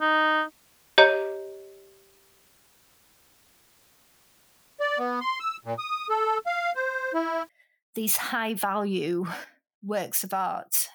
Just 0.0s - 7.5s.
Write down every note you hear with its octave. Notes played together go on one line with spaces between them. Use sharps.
D#4
G4 C#5 D#5 A#5
D5
B3
C6
E6
A#2
D#6
A4
F5
C5
E4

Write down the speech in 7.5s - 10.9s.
these high value works of art.